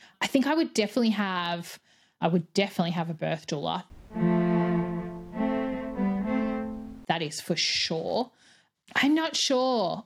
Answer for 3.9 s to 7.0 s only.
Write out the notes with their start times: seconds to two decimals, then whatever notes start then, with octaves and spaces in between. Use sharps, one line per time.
4.15 F3 A3
5.34 A3 C4
5.94 G3 B3
6.24 A3 C4